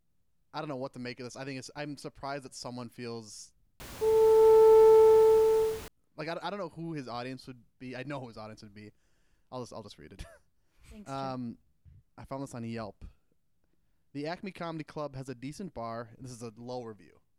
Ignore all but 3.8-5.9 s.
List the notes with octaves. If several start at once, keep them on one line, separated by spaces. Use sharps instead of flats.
A4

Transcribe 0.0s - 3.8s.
I don't know what to make of this. I think it's. I'm surprised that someone feels